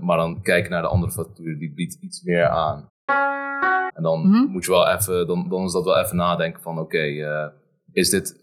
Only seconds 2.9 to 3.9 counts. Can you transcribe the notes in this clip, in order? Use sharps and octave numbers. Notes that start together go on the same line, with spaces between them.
C#4
F#4